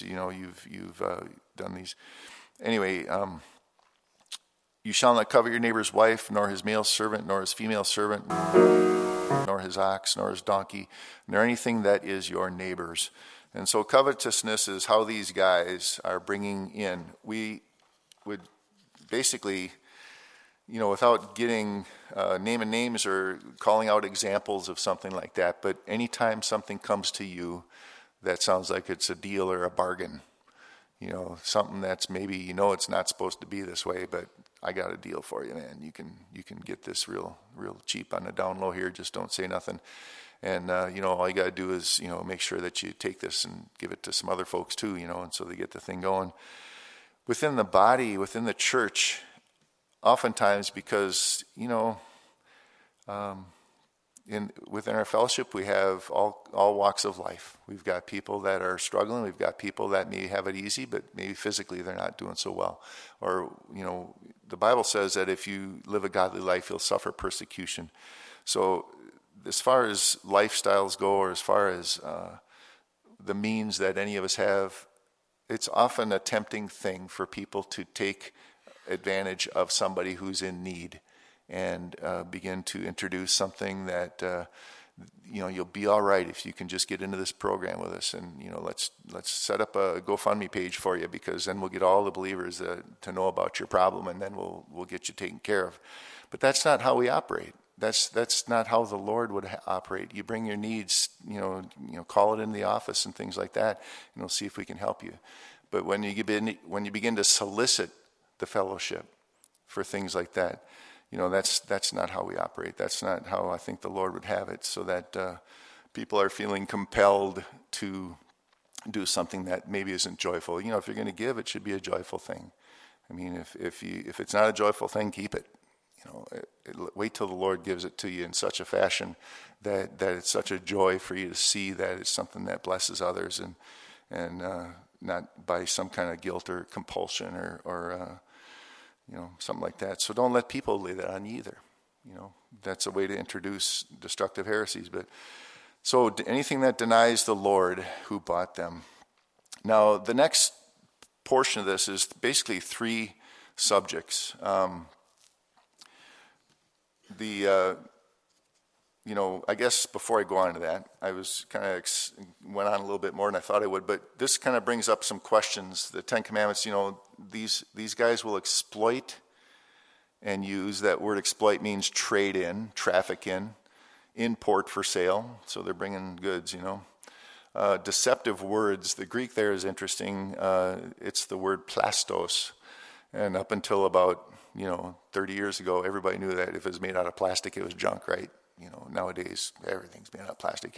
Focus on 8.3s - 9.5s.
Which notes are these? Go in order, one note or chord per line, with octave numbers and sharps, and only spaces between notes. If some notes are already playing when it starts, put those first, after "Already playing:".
Already playing: F#2 E3 G#4
F#3 A#3 D#4
C#3